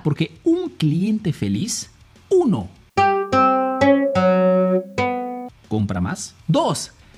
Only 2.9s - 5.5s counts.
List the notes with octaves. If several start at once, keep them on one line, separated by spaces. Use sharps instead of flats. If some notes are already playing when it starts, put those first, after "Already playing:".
G4
C4
C#4
F#3
B3